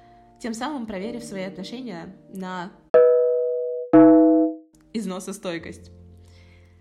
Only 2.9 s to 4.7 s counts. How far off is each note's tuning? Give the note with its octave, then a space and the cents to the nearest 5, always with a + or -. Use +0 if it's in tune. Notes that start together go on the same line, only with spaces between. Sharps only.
B4 -10 D#5 +25
D#4 +30 B4 +0 E5 +30